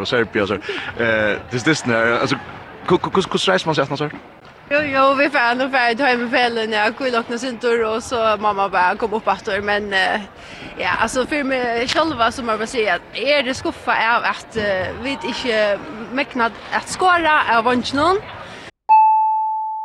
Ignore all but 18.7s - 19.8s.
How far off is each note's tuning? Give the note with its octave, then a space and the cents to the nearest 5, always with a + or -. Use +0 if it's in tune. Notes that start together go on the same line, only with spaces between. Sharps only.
A5 -15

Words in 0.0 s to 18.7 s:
och Serbia så. Eh, det det när alltså hur hur reser man sig att så? Jo, jo, vi får ändå färdigt hem i fällen. Jag kunde lockna sin tur och så mamma bara kom upp att Men ja, alltså för mig själva som man bara säga att är det skuffa av att uh, vi inte mäknat att skåra av vanschen.